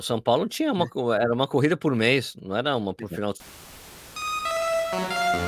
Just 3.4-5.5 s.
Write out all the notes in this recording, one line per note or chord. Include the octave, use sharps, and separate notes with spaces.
D#6
E5
F#3
F5
F2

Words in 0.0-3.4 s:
São Paulo tinha uma, era uma corrida por mês, não era uma por final de